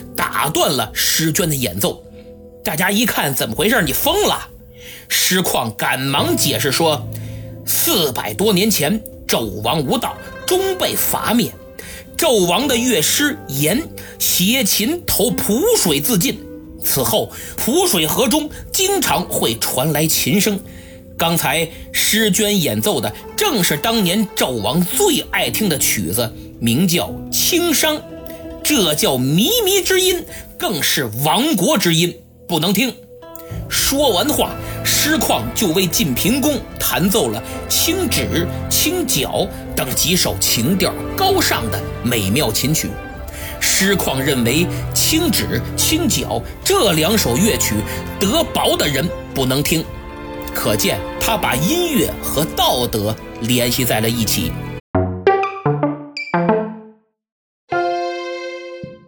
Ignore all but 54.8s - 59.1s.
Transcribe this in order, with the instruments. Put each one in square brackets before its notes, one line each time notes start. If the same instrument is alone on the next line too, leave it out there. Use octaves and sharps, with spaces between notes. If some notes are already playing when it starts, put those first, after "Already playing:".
[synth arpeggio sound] F#2
G4
D6
D3
D4
D7
F3
A3
[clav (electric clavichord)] F4 [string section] C5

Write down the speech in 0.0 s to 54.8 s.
打断了诗娟的演奏。大家一看，怎么回事？你疯了！师旷赶忙解释说：“四百多年前，纣王无道，终被伐灭。纣王的乐师言携琴投蒲水自尽。此后，蒲水河中经常会传来琴声。刚才诗娟演奏的正是当年纣王最爱听的曲子，名叫《青商》，这叫靡靡之音，更是亡国之音。”不能听。说完话，师旷就为晋平公弹奏了《清指》《清角》等几首情调高尚的美妙琴曲。师旷认为《清指》《清角》这两首乐曲得薄的人不能听，可见他把音乐和道德联系在了一起。